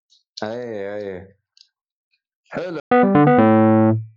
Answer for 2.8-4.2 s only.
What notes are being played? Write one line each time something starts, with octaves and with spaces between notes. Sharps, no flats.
B3
G3
D3
B3
A2